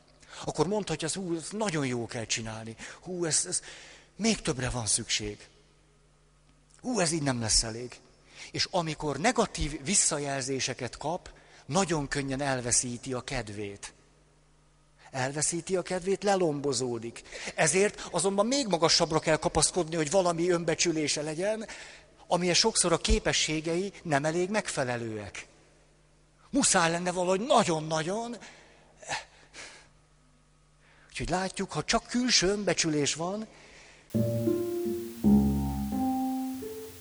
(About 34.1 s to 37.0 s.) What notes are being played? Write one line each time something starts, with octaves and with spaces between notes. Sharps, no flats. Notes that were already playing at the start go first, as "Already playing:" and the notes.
A#2
F4
A#3
C#2
C4
A4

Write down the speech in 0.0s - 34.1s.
akkor mondhatja, hú, ez nagyon jó kell csinálni. Hú, ez, ez még többre van szükség. Hú, ez így nem lesz elég és amikor negatív visszajelzéseket kap, nagyon könnyen elveszíti a kedvét. Elveszíti a kedvét, lelombozódik. Ezért azonban még magasabbra kell kapaszkodni, hogy valami önbecsülése legyen, amilyen sokszor a képességei nem elég megfelelőek. Muszáj lenne valahogy nagyon-nagyon. Úgyhogy látjuk, ha csak külső önbecsülés van,